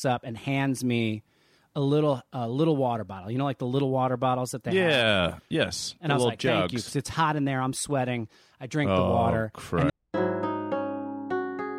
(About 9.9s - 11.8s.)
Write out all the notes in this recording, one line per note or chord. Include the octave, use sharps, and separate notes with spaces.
G#2 F#3 E4
D#4
C#4
F#4
G#4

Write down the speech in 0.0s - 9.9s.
up and hands me a little a little water bottle. You know, like the little water bottles that they have. yeah. Yes. And The I was little like, thank you, because it's hot in there. I'm sweating. I drink the Oh, water. And